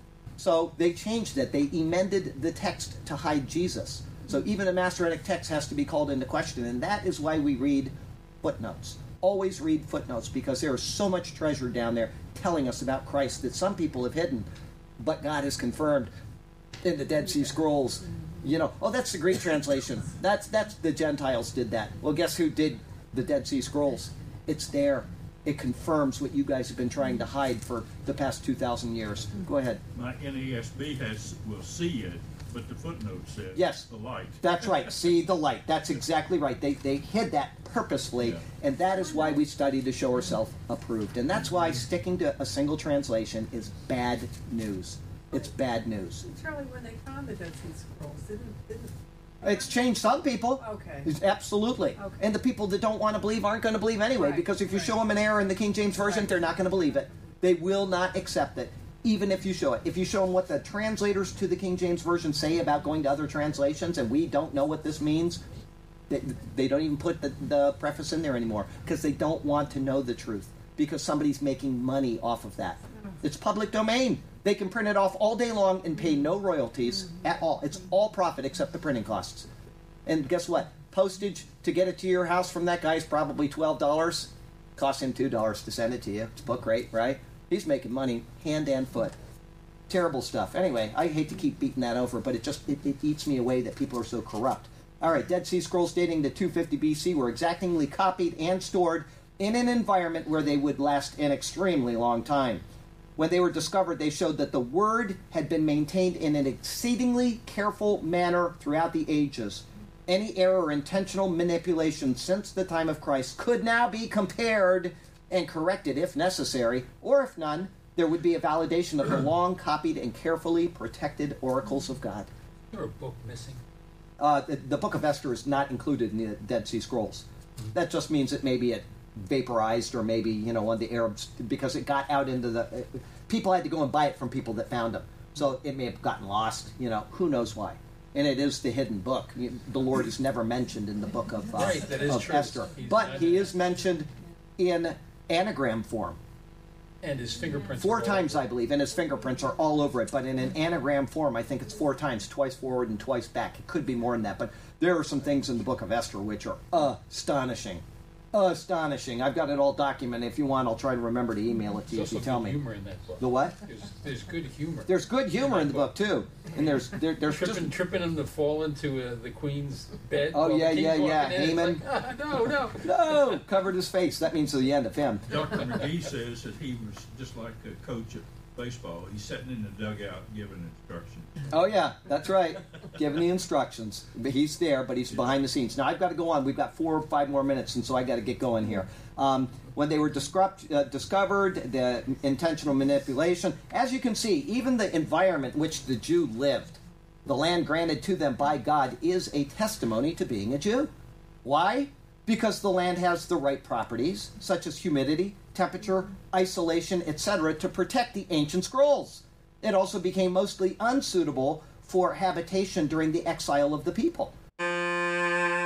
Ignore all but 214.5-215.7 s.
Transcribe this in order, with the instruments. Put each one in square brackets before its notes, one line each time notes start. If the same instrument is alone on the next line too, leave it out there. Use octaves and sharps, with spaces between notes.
[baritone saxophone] F3